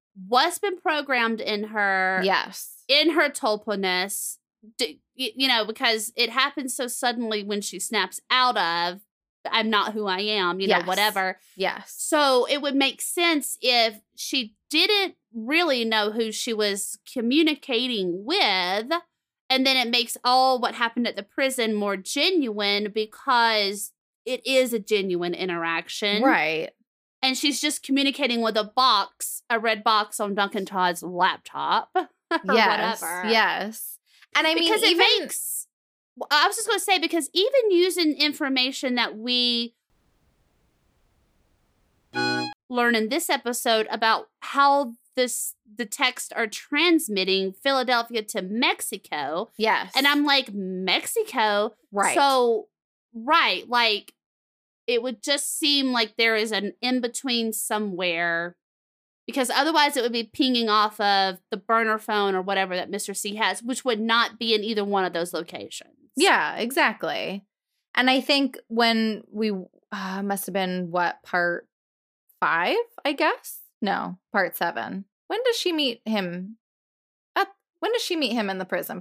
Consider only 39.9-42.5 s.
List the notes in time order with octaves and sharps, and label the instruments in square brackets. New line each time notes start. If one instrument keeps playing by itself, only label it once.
[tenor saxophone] B2 [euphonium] D#4 [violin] G#5 [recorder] F#6